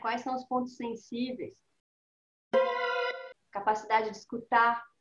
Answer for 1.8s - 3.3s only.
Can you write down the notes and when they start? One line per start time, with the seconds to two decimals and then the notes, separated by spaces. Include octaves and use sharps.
2.53 B4 C5 F5 B5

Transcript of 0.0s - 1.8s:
Quais são os pontos sensíveis,